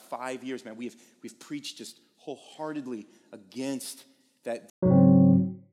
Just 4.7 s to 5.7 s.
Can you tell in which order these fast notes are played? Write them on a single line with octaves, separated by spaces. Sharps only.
F#3 G#2 C#3 C4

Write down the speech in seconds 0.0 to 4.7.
five years, man. We've, we've preached just wholeheartedly against that,